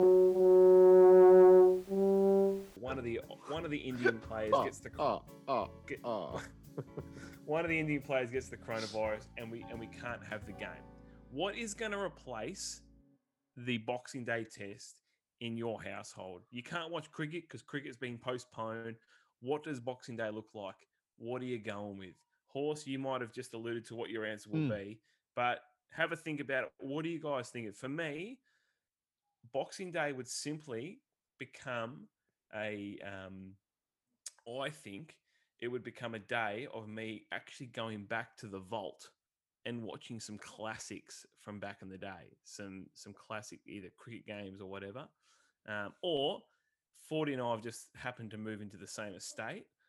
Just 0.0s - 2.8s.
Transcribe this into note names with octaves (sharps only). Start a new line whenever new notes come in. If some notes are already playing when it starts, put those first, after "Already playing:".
Already playing: F#3
F#3
G3